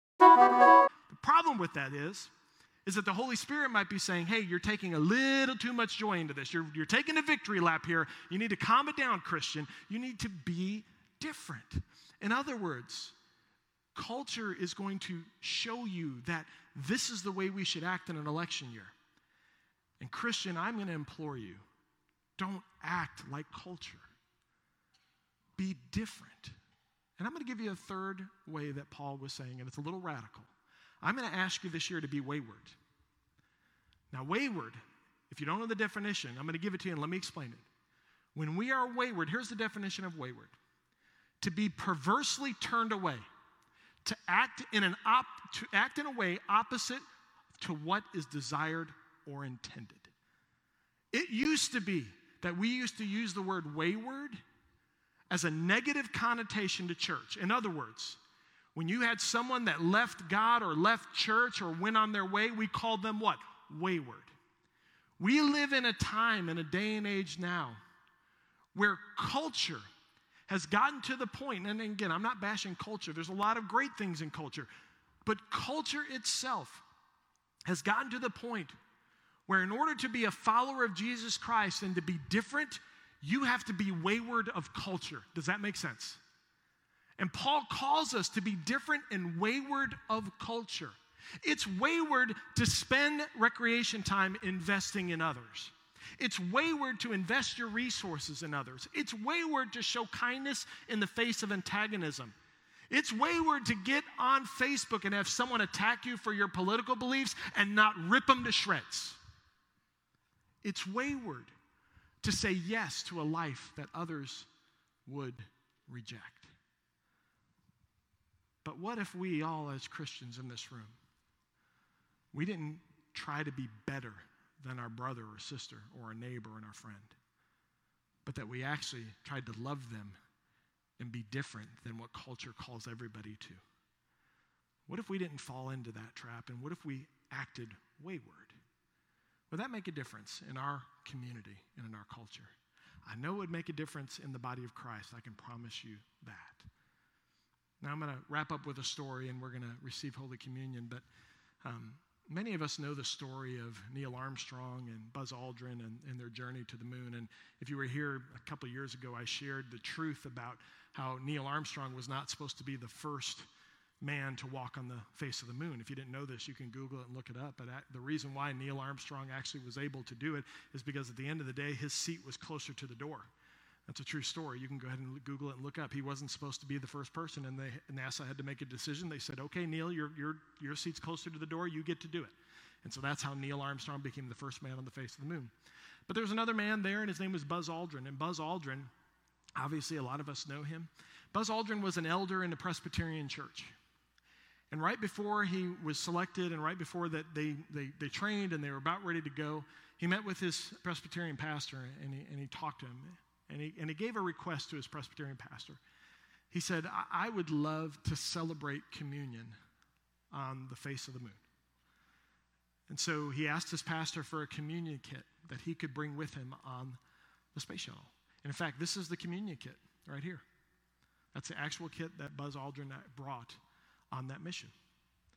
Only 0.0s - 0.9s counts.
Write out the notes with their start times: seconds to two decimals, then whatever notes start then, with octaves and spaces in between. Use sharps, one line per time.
0.21 E4 F#4
0.36 B3 G4
0.51 B3
0.61 C#5
0.66 E4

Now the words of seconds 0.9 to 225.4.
The problem with that is, is that the Holy Spirit might be saying, hey, you're taking a little too much joy into this. You're, you're taking a victory lap here. You need to calm it down, Christian. You need to be different. In other words, Culture is going to show you that this is the way we should act in an election year. And, Christian, I'm going to implore you don't act like culture, be different. And I'm going to give you a third way that Paul was saying, and it's a little radical. I'm going to ask you this year to be wayward. Now, wayward, if you don't know the definition, I'm going to give it to you and let me explain it. When we are wayward, here's the definition of wayward to be perversely turned away, to act in, an op- to act in a way opposite to what is desired or intended. It used to be that we used to use the word wayward as a negative connotation to church. In other words, when you had someone that left God or left church or went on their way, we called them what? Wayward. We live in a time, in a day and age now, where culture has gotten to the point, and again, I'm not bashing culture, there's a lot of great things in culture, but culture itself has gotten to the point where, in order to be a follower of Jesus Christ and to be different, you have to be wayward of culture. Does that make sense? And Paul calls us to be different and wayward of culture. It's wayward to spend recreation time investing in others. It's wayward to invest your resources in others. It's wayward to show kindness in the face of antagonism. It's wayward to get on Facebook and have someone attack you for your political beliefs and not rip them to shreds. It's wayward to say yes to a life that others would reject. But what if we all, as Christians in this room, we didn't try to be better than our brother or sister or our neighbor and our friend, but that we actually tried to love them and be different than what culture calls everybody to? What if we didn't fall into that trap? And what if we acted wayward? Would that make a difference in our community and in our culture? I know it would make a difference in the body of Christ. I can promise you that. Now I'm going to wrap up with a story and we're going to receive Holy Communion. But um, many of us know the story of Neil Armstrong and Buzz Aldrin and, and their journey to the moon. And if you were here a couple years ago, I shared the truth about how Neil Armstrong was not supposed to be the first man to walk on the face of the moon. If you didn't know this, you can Google it and look it up. But the reason why Neil Armstrong actually was able to do it is because at the end of the day, his seat was closer to the door. That's a true story. You can go ahead and Google it and look up. He wasn't supposed to be the first person, and they, NASA had to make a decision. They said, okay, Neil, your, your, your seat's closer to the door. You get to do it. And so that's how Neil Armstrong became the first man on the face of the moon. But there was another man there, and his name was Buzz Aldrin. And Buzz Aldrin, obviously, a lot of us know him. Buzz Aldrin was an elder in the Presbyterian church. And right before he was selected and right before that they, they, they trained and they were about ready to go, he met with his Presbyterian pastor and he, and he talked to him. And he, and he gave a request to his Presbyterian pastor. He said, I, I would love to celebrate communion on the face of the moon. And so he asked his pastor for a communion kit that he could bring with him on the space shuttle. And in fact, this is the communion kit right here. That's the actual kit that Buzz Aldrin brought on that mission.